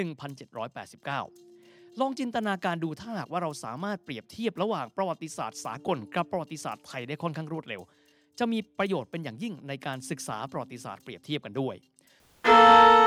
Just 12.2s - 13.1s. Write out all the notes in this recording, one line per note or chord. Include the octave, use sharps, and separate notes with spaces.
A#3 A4